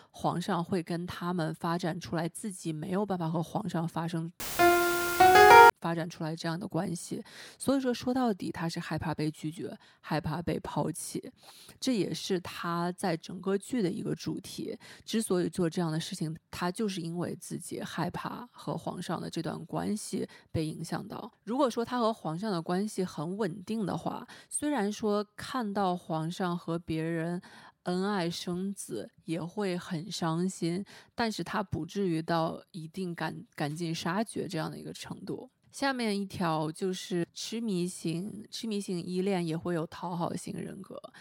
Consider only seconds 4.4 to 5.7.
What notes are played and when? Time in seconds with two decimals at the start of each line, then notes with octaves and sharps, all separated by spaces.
4.59 F4
5.20 F#4
5.35 G#4
5.50 A#4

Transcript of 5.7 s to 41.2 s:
发展出来这样的关系，所以说说到底，他是害怕被拒绝，害怕被抛弃，这也是他在整个剧的一个主题。之所以做这样的事情，他就是因为自己害怕和皇上的这段关系被影响到。如果说他和皇上的关系很稳定的话，虽然说看到皇上和别人恩爱生子也会很伤心，但是他不至于到一定赶赶尽杀绝这样的一个程度。下面一条就是痴迷型，痴迷型依恋也会有讨好型人格，